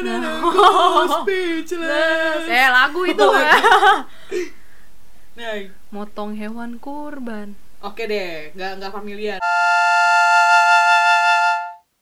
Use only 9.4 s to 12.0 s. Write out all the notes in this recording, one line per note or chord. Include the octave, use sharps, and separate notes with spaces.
F5 A5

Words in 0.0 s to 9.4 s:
no no. go speechless. Eh, lagu itu Oh, ya. Nah, Motong hewan kurban. oke deh, nggak nggak familiar,